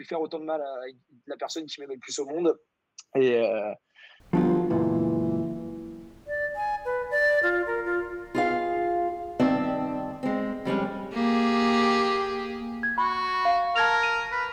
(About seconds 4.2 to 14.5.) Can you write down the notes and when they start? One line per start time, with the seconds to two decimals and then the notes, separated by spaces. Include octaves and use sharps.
4.33 G1 F3 F#3 F4
4.70 C#2 F#2 A#2 E3
6.27 D5
6.56 G#5
6.85 B4
7.11 D5
7.43 F4
7.67 A#4
7.85 F4
8.35 F4 G#4 F5
9.40 G2 D#3 C4 D5 E5 A5
10.23 G#3 C4
10.65 F2 G3 G#3 C#4
11.13 A#3 G4 G#4
12.83 G#6
12.98 F#4 B5
13.45 F5
13.76 A#4 A5 G#6 F7
14.03 D#7
14.32 B4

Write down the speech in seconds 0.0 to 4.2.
faire autant de mal à la personne qui m'aimait le plus au monde. Et, euh,